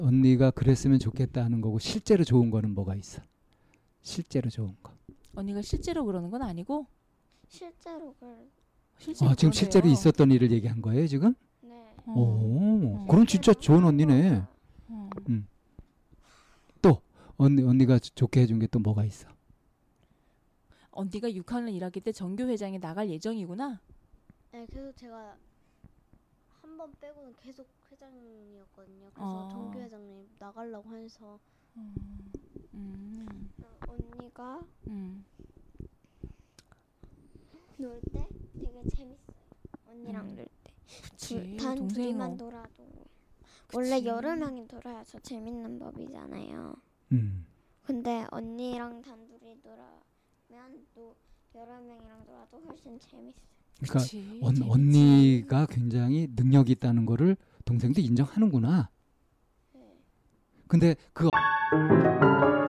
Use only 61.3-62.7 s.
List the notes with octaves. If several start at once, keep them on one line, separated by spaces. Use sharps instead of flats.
A5 C#6 F#6 G#6
D#3
A2 C3 D#3 E3 F#3 C4
F#4 D#5
C#3 G3 A4 B5 F6
D4 G#4 C#5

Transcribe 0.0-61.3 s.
언니가 그랬으면 좋겠다 하는 거고 실제로 좋은 거는 뭐가 있어? 실제로 좋은 거. 언니가 실제로 그러는 건 아니고 실제로 그걸 실제로 아, 지금 그러네요. 실제로 있었던 일을 얘기한 거예요, 지금? 네 어. 오, 그럼 진짜 좋은 언니네. 어. 또 언니 언니가 좋- 좋게 해준 게또 뭐가 있어? 언니가 6학년 1학기 때 정교 회장에 나갈 예정이구나. 네, 계속 제가 한번 빼고는 계속 회장이었거든요. 그래서 어. 정규 회장님 나가려고 해서 음. 언니가 음. 놀때 되게 재밌어요 언니랑 음. 놀때 그치. 단 동생은 둘이만 놀아도 원래 여러 명이 놀아야 더 재밌는 법이잖아요 음. 근데 언니랑 단둘이 놀아면 또 여러 명이랑 놀아도 훨씬 재밌어요. 그러니까 그치, 언. 언니가 굉장히 능력이 있다는 거를 동생도 인정하는구나. 네. 근데 그